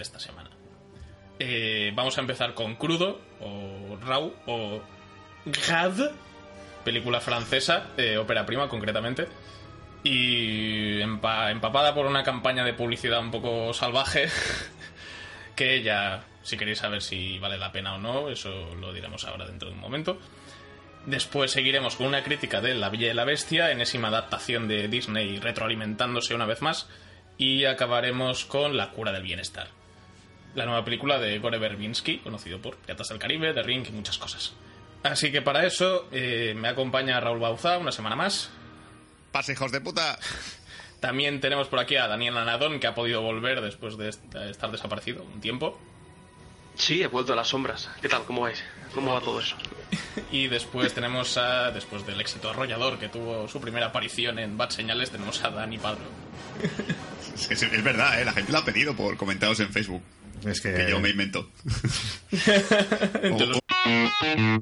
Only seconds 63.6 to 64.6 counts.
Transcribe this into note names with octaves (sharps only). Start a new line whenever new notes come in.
F#4
A#2
G#4
D#3
A2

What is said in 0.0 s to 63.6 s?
esta semana. Eh, vamos a empezar con Crudo, o Raw, o Gad, película francesa, eh, ópera prima concretamente, y empa- empapada por una campaña de publicidad un poco salvaje, que ya, si queréis saber si vale la pena o no, eso lo diremos ahora dentro de un momento. Después seguiremos con una crítica de La Bella y la Bestia, enésima adaptación de Disney retroalimentándose una vez más, y acabaremos con La cura del bienestar. La nueva película de Gore Verbinski, conocido por Piratas del Caribe, The Ring y muchas cosas. Así que para eso eh, me acompaña Raúl Bauza una semana más. Pase, hijos de puta. También tenemos por aquí a Daniel Anadón, que ha podido volver después de est- estar desaparecido un tiempo. Sí, he vuelto a las sombras. ¿Qué tal? ¿Cómo vais? ¿Cómo va todo eso? Y después tenemos a, después del éxito arrollador que tuvo su primera aparición en Bad Señales, tenemos a Dani Padro. Es, que es, es verdad, ¿eh? la gente lo ha pedido por comentarios en Facebook. Es que, Que yo me invento. O,